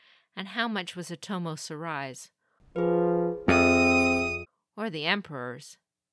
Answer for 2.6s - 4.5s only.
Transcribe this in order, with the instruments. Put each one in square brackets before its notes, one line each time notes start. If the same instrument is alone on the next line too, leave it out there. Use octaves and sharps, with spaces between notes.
[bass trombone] F3 [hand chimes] G#4 B4
[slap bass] F2 [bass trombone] C4 [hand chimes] G#4 E5 E6 [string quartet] D#6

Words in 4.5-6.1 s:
or the Emperor's,